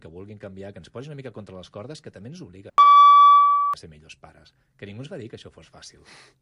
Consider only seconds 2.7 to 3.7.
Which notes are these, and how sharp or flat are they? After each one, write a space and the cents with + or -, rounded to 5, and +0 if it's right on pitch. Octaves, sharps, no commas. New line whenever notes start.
D6 -35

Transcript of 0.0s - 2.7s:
que vulguin canviar, que ens posin una mica contra les cordes, que també ens obliga